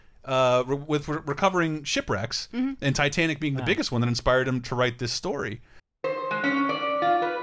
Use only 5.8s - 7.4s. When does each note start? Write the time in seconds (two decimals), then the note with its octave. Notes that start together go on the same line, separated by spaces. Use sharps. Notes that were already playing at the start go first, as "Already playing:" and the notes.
6.04 C5
6.31 G#3
6.44 C#4
6.69 D5
7.02 F4
7.22 B4